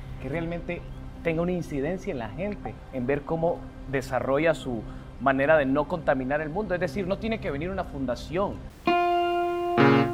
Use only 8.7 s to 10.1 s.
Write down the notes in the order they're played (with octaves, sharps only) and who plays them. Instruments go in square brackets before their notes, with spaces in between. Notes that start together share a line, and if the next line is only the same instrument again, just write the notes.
[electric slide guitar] F4 [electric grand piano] F5
[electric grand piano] A#2 C#3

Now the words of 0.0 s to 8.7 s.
que realmente tenga una incidencia en la gente, en ver cómo desarrolla su manera de no contaminar el mundo. Es decir, no tiene que venir una fundación